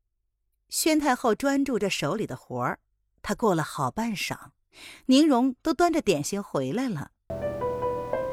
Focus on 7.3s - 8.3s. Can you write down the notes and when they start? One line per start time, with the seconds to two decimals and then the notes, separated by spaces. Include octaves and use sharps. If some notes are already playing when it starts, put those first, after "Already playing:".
Already playing: E2 B2 G3 E5
7.42 D5
7.61 B4
7.82 B4
8.13 C5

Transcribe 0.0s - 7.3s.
宣太后专注着手里的活儿，她过了好半晌，宁荣都端着点心回来了。